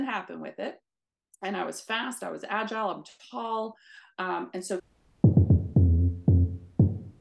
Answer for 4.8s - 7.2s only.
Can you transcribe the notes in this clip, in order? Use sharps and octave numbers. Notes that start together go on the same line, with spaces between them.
G2
F2
E2
F2
E2
F2
F2
F#2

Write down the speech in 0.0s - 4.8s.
happen with it and I was fast, I was agile, I'm tall. Um, and so